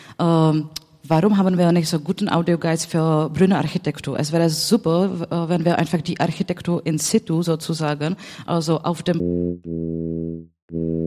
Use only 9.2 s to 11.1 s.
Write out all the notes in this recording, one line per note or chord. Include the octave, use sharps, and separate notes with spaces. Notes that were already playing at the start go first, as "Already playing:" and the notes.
Already playing: F2
E2
E2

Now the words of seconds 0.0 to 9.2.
ähm, warum haben wir nicht so guten Audioguides für Brünner Architektur? Es wäre super, äh, wenn wir einfach die Architektur in situ sozusagen, also auf dem